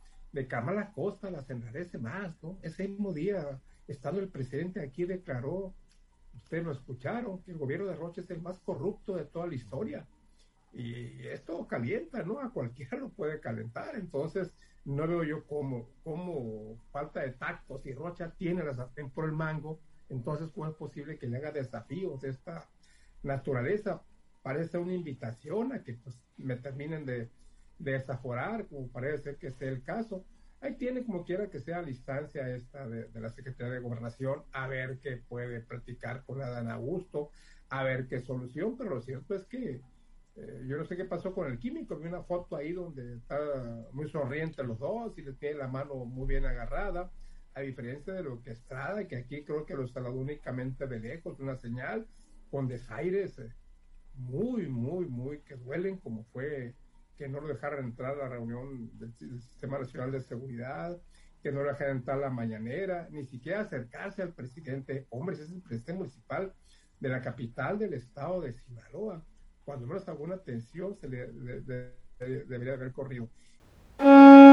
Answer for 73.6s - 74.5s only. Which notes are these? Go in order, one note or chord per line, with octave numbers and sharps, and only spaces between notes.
C#4